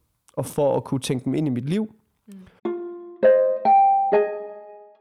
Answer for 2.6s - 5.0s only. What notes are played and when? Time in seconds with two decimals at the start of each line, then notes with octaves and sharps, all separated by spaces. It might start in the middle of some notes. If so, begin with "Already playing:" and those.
2.65 F4
3.23 C5 D#5
3.65 G5
4.12 G#4 D#5 G#5